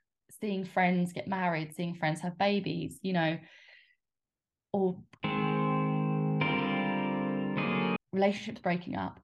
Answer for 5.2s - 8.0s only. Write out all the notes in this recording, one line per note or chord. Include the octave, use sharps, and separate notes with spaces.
D#3 G#3 C4
D3 G3 C4 F4 A#4
D3 F#3 A#3 D#4 G#4